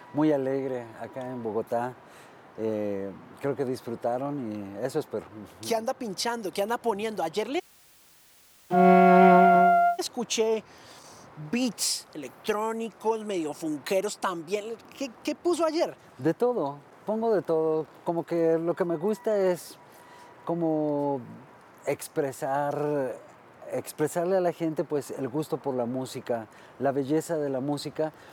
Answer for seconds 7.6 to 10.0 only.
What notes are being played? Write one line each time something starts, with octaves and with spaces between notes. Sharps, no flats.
F#3 F5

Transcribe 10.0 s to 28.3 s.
escuché beats electrónicos, medio funkeros también. ¿Qué, ¿Qué puso ayer? De todo, pongo de todo. Como que lo que me gusta es como expresar expresarle a la gente pues el gusto por la música, la belleza de la música,